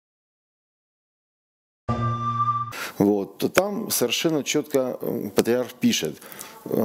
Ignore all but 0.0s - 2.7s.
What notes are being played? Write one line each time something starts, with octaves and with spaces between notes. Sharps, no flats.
A#2 D6